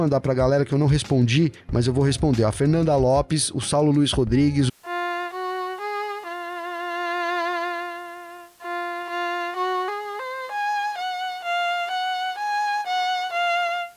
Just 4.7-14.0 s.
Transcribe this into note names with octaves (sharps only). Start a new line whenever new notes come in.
F4
F#4
G#4
F4
F4
F4
F#4
G#4
C5
G#5
F#5
F5
F#5
G#5
F#5
F5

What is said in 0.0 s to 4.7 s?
mandar pra galera que eu não respondi, mas eu vou responder. A Fernanda Lopes, o Saulo Luiz Rodrigues,